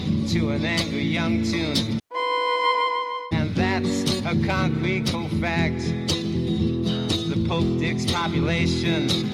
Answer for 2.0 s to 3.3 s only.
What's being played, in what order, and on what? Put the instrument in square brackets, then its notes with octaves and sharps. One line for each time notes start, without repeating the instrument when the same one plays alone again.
[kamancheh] B4 C6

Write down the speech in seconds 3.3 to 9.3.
And that's a concrete cold fact. The Pope dicks population.